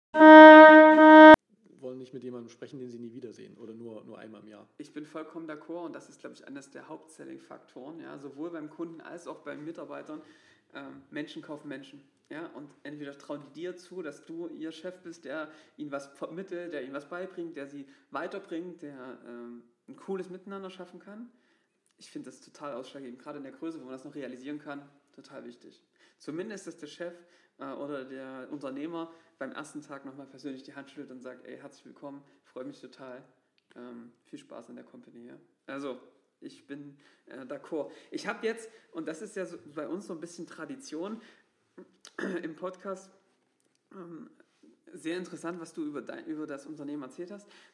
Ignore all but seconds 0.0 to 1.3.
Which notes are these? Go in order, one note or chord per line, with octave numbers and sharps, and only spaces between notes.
D#4
D#4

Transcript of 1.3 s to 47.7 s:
wollen nicht mit jemandem sprechen, den sie nie wiedersehen oder nur, nur einmal im Jahr. Ich bin vollkommen d'accord und das ist, glaube ich, eines der Hauptselling-Faktoren, ja, sowohl beim Kunden als auch beim Mitarbeitern. Ähm, Menschen kaufen Menschen. Ja, und entweder trauen die dir zu, dass du ihr Chef bist, der ihnen was vermittelt, der ihnen was beibringt, der sie weiterbringt, der ähm, ein cooles Miteinander schaffen kann. Ich finde das total ausschlaggebend, gerade in der Größe, wo man das noch realisieren kann, total wichtig. Zumindest, dass der Chef äh, oder der Unternehmer beim ersten Tag nochmal persönlich die Hand schüttelt und sagt, ey, herzlich willkommen, freue mich total, ähm, viel Spaß in der Company. Ja? Also, ich bin äh, d'accord. Ich habe jetzt, und das ist ja so, bei uns so ein bisschen Tradition im Podcast, ähm, sehr interessant, was du über, dein, über das Unternehmen erzählt hast